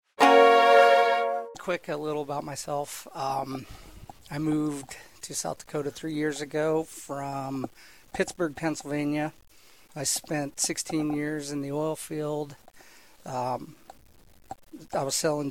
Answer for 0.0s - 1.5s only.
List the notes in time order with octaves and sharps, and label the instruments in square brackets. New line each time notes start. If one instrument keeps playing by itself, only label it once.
[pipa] A#3 C#4 F#4 [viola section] A#4 C#5 [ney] F5